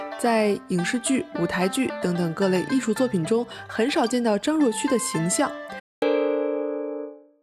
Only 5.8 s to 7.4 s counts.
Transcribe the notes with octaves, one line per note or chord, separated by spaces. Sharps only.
D4 A4 A#4 C5 D5 G#5